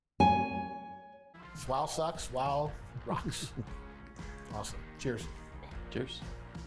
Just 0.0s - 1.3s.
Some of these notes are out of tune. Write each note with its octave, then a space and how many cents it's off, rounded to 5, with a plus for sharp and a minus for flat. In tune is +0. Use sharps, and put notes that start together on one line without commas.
C#5 +15 G#5 +0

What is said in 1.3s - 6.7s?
Swow sucks, wow rocks. awesome. Cheers. Cheers.